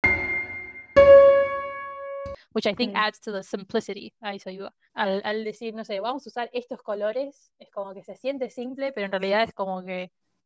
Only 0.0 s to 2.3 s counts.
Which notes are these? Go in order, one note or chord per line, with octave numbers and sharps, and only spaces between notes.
C7
C#5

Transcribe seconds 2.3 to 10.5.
which I think mm. adds to the simplicity. Ahí soy yo. Al, al, decir, no sé, vamos a usar estos colores, es como que se siente simple, pero en realidad es como que